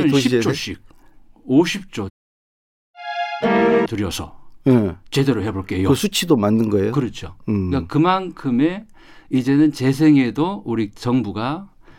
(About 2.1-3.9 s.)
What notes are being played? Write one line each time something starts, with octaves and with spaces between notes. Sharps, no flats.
F5 G#5
D#3 G3 A3 A#3 D#4 E4 A#4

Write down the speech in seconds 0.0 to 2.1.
이 매년 도시재생? 10조씩 50조